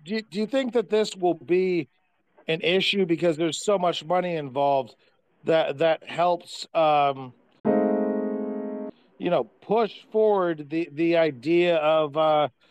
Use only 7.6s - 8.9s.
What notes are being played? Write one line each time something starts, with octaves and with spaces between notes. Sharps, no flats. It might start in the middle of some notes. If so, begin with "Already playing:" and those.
G#3 A3 C4 D#4 D#5 F5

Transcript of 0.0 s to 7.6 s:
Do you, do you think that this will be an issue because there's so much money involved that that helps, um,